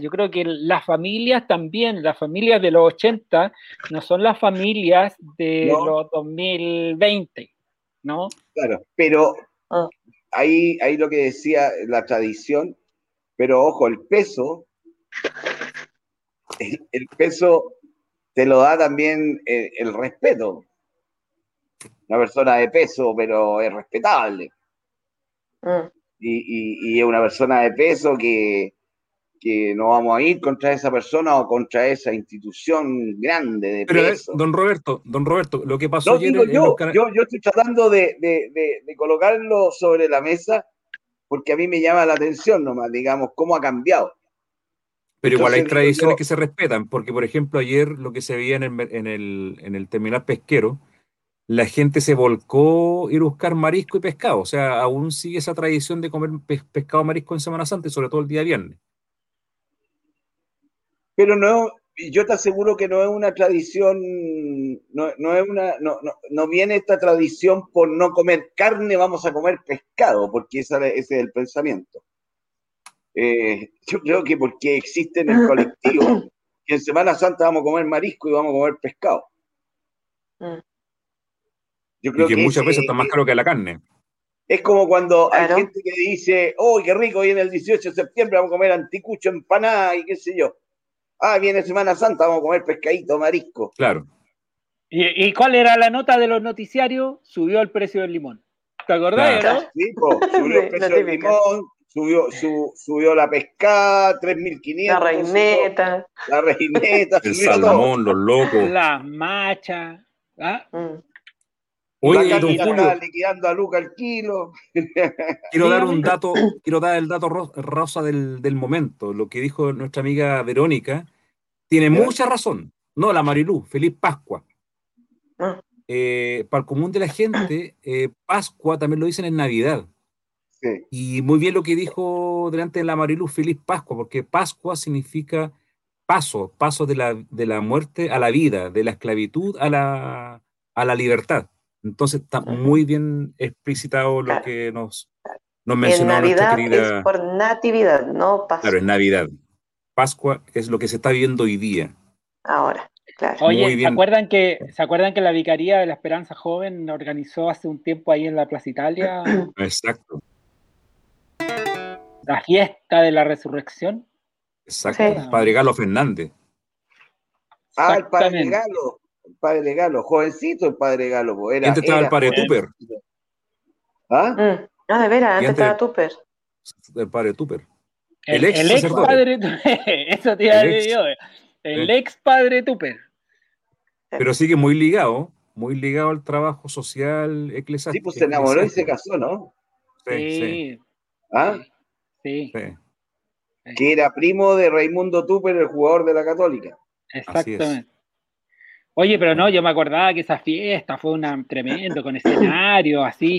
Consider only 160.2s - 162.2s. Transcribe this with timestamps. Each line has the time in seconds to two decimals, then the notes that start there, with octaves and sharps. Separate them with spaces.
161.40 E4
161.49 A#3
161.57 A3
161.66 G4
161.74 F#3